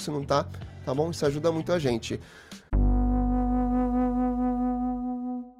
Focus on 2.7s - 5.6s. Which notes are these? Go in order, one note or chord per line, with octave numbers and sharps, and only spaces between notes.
G1 B3